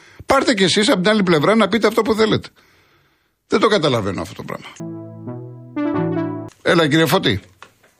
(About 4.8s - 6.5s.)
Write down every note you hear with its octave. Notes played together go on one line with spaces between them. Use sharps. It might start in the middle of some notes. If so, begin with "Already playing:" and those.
Already playing: A2 E3 E4
B2
D4
E4
A2 E3 D4 F#4
F#4
E4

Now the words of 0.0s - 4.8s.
Πάρτε και εσείς από την άλλη πλευρά να πείτε αυτό που θέλετε. Δεν το καταλαβαίνω αυτό το πράγμα.